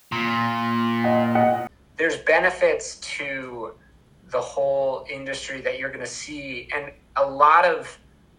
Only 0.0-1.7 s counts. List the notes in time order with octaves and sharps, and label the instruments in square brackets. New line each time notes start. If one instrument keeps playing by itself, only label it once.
[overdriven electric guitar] A#2
[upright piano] D#5 F#5
D#5 F#5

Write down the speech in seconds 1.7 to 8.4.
there's benefits to the whole industry that you're going to see and a lot of